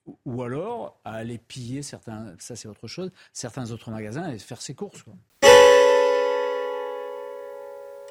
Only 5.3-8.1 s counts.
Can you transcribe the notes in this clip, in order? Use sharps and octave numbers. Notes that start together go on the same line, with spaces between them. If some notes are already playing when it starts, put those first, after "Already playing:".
C#4 G#4 A4 B4